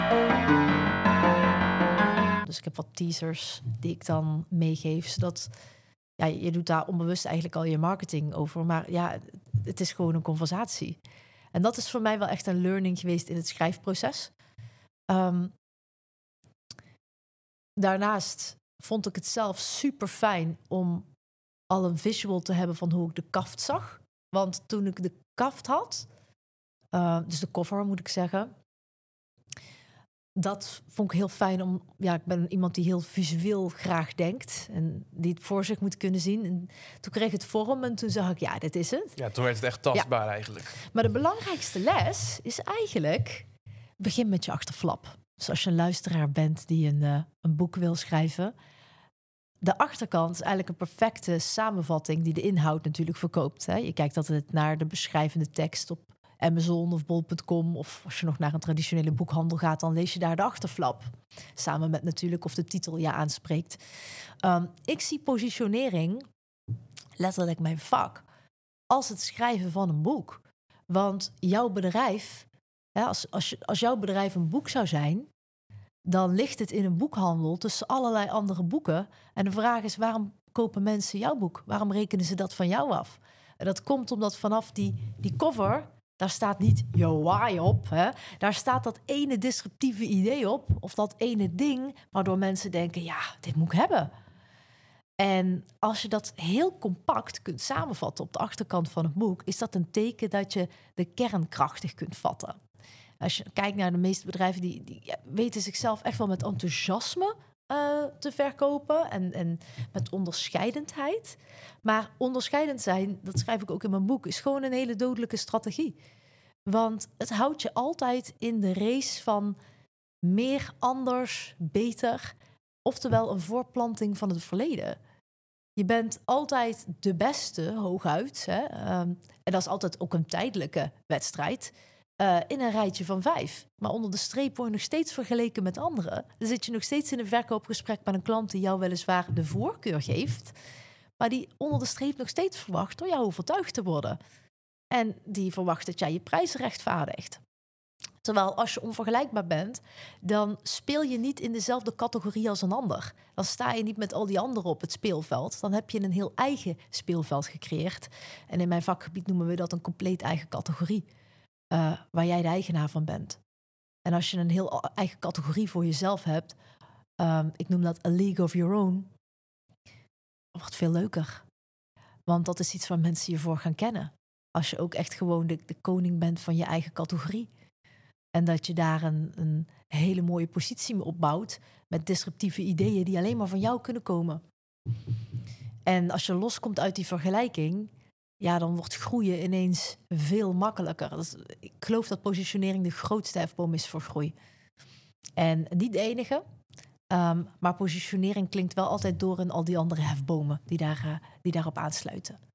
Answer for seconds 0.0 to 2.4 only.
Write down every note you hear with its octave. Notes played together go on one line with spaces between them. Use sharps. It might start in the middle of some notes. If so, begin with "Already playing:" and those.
Already playing: A#1
A#3
F2
D3
F#1
F#1
F#2
F3
F#1
F#1
F3
G#3
F#2